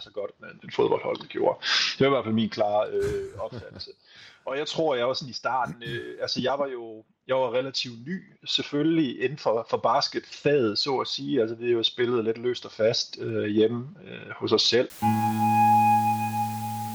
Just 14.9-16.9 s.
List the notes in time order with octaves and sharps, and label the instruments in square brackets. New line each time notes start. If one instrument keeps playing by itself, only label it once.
[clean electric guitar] A2 [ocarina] G#5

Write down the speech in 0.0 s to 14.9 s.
sig godt, end den fodboldholdet gjorde. Det var i hvert fald min klare øh, opfattelse. Og jeg tror, jeg var sådan i starten, øh, altså jeg var jo jeg var relativt ny, selvfølgelig inden for, for basketfaget, så at sige. Altså vi har jo spillet lidt løst og fast øh, hjemme øh, hos os selv,